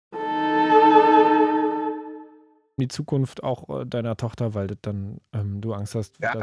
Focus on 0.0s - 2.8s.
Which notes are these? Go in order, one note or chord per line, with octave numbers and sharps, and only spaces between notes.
D#4 A4